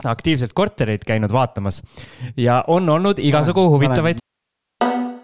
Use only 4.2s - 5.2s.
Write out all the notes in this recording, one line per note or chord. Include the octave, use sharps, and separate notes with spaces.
B3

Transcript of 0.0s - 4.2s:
üsna aktiivselt kortereid käinud vaatamas. ja on olnud igasugu huvitavaid.